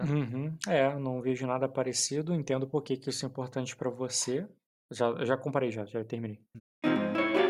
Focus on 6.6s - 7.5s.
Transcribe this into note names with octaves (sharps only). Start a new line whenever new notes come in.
C3 F3 C4 D#4
G#2
E4 C#5
E4 F#4 G4 B4 D5 F5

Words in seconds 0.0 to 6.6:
Uhum. É, não vejo nada parecido. Entendo por que, que isso é importante pra você. Já, já comparei, já, já terminei.